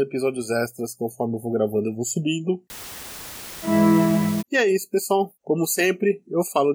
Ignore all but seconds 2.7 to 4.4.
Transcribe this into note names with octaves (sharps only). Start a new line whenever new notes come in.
G#2 E3 G#3 E4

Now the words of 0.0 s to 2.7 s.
episódios extras, conforme eu vou gravando, eu vou subindo.